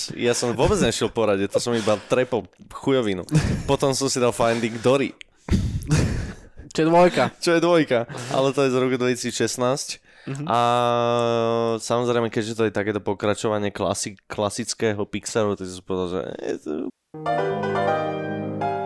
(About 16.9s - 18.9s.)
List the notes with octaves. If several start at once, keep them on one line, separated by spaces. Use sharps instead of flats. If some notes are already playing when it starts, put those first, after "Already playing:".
D#3
D5 F5
B3
G4 B4
G#2
G4 B4
F4
D5 F5
D#3 D#5 G5
G3
G#2
C4
G3 F5 G#5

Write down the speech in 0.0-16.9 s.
Ja som vôbec nešiel poradiť, to som iba trepol chujovinu. Potom som si dal Finding Dory, Čo je dvojka? čo je dvojka, ale to je z roku 2016. Mhm. A samozrejme, keďže to je takéto pokračovanie klasi- klasického Pixaru, som si povedal, že e, to